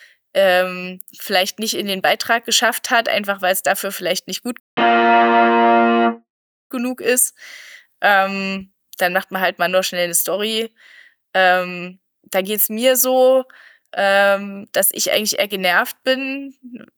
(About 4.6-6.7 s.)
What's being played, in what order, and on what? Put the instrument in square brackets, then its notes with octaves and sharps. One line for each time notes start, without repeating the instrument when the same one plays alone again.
[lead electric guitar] A#3 F4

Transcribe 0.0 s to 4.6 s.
ähm, vielleicht nicht in den Beitrag geschafft hat, einfach weil es dafür vielleicht nicht gut